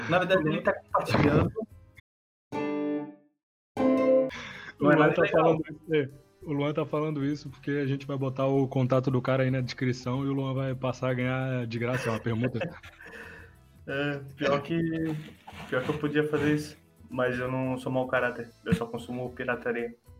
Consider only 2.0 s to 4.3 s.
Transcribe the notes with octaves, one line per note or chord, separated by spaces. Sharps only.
D3 G3 D4
D3 C4 E4 G5
C5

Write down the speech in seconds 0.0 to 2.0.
Na verdade, ele tá compartilhando.